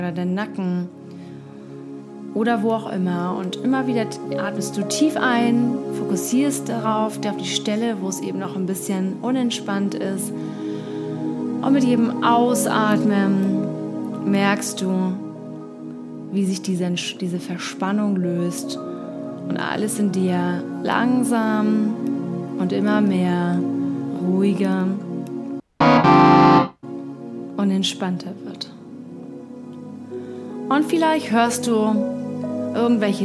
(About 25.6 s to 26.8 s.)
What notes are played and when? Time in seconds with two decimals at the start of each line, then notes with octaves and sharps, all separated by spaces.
25.80 D#3 A#3 B3 C#4
26.04 D3 F3 G3 C4